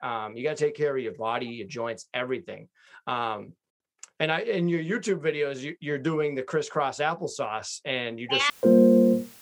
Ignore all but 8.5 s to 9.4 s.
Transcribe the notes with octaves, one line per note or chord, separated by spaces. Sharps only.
G3 A#3 F4 A#4 C5